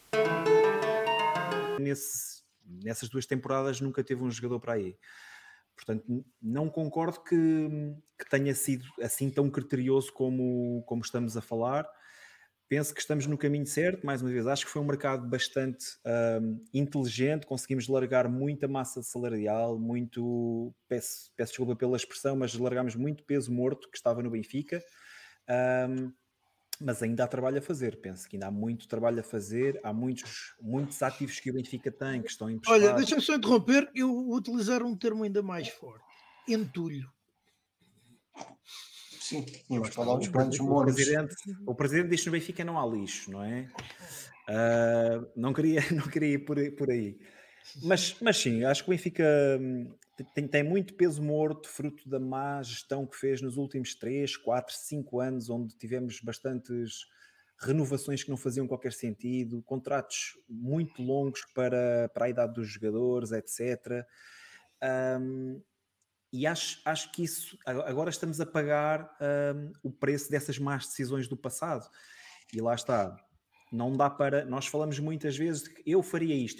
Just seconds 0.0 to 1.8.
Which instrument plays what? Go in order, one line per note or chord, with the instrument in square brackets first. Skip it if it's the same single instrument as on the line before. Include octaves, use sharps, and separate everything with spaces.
[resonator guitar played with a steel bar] A3
E3
A4
G3
A3
A#5
G#3
F3
G#4